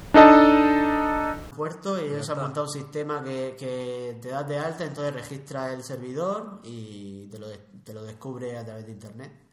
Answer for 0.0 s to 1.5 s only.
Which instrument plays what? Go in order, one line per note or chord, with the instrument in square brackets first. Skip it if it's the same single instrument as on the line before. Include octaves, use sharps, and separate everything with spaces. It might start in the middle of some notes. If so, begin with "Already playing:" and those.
[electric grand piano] D4 D#4 A4 D#5 A5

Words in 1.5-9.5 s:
puerto y ellos han montado un sistema que, que te das de alta, entonces registra el servidor y te lo, te lo descubre a través de internet.